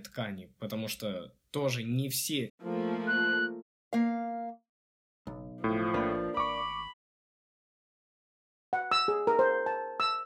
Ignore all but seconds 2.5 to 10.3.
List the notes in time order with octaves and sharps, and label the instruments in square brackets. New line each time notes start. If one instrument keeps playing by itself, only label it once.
[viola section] F3 A3 A#3
[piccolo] F#6
[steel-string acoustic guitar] A#3 F5
[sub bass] F#1 [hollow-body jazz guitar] B1
[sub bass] F#1 [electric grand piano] A2 [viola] F3
[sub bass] A#1 [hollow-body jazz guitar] A#3 D4 B4
[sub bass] G#1 [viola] B5 [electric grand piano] C#6 D6
[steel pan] F#5
E6
G#4
A#4
C5
A5
E6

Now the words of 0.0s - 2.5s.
ткани, потому что тоже не все,